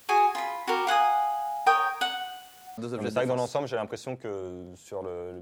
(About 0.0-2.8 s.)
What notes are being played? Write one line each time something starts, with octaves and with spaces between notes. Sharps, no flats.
F#4 G#4 G#5
F4 A#5 B5
F#4 G4 A#4
F5 F#5 G#5 D#6
A#4 C#5 G5 D#6
F#5